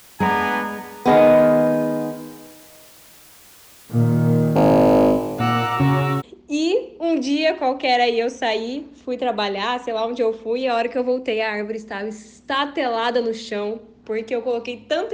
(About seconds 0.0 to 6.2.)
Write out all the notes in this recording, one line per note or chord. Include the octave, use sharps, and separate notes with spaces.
G#3 B3 D4 G#5 A#5
D#3 G#3 B3
A#2 D#3
G#1
A#2 F#5 A#5 D6 E6
C#3 C#4 F#4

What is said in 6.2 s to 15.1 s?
E um dia qualquer aí eu saí, fui trabalhar, sei lá onde eu fui, e a hora que eu voltei a árvore estava estatelada no chão, porque eu coloquei tanto